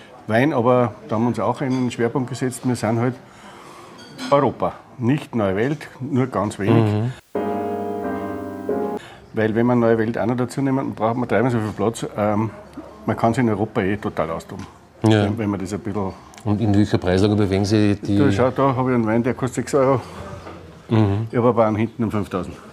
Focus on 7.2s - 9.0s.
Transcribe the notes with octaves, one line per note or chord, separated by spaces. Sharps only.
G2 G3 G#3 A#3 D#4 G#4
G2 G3 C4 D#4 G4
F3 G#3 A#3 C#4 F4 G#4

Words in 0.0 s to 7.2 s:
Wein, aber da haben wir uns auch einen Schwerpunkt gesetzt. Wir sind halt Europa, nicht Neue Welt, nur ganz wenig.